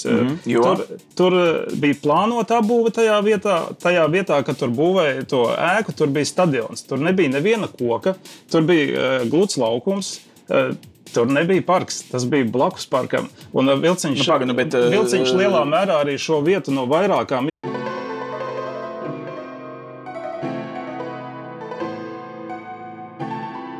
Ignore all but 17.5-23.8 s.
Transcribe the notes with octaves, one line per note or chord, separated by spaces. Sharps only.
C3 F#3 A3 A4
B4
C5
B4
A4
B4
D#5
C5
B4
C5
E5
D#5
E5
C3 D#3 F#3
C5
D#5
F#5
E5
D#5
E5
C3 E3 A3 C4
F#5
D#5
B4
A4
B4
A2 E3 B3 C5
F#5
C3 E3 A3 G5
A5
A5
B5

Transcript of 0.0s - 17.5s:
Mm -hmm. tur, tur bija plānota apbūve tajā vietā, tajā vietā, kad tur būvēja to ēku, tur bija stadions. Tur nebija neviena koka, tur bija uh, gluds laukums. Uh, Tur nebija parks, tas bija blakus parkam. Un uh, vilciņš, nu, paganu, bet, uh, vilciņš lielā mērā arī šo vietu no vairākām